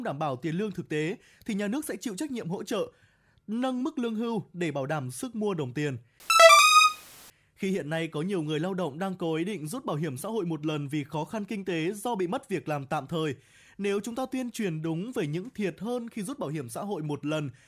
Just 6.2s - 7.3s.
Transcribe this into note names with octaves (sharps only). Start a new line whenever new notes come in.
E6
E5
D6
D#6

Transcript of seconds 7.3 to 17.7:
Khi hiện nay có nhiều người lao động đang có ý định rút bảo hiểm xã hội một lần vì khó khăn kinh tế do bị mất việc làm tạm thời, nếu chúng ta tuyên truyền đúng về những thiệt hơn khi rút bảo hiểm xã hội một lần,